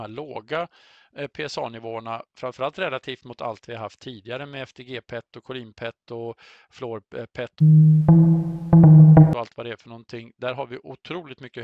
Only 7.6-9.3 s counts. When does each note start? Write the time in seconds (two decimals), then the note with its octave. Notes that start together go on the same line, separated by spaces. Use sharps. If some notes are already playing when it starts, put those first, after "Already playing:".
Already playing: D#3
8.08 E3
8.73 E3
8.84 D#3
9.17 D#3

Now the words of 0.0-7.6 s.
här låga Eh, PSA-nivåerna, framförallt relativt mot allt vi haft tidigare med FTG-PET och Corin-PET och Fluor-PET